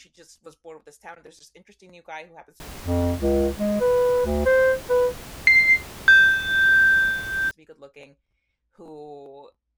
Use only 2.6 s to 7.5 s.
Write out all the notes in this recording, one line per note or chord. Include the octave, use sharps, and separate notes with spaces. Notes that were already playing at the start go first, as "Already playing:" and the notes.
F2
C#2
G#3
B4
D2
C5
B4
C7
G6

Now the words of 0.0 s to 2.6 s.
She just was bored with this town, and there's this interesting new guy who happens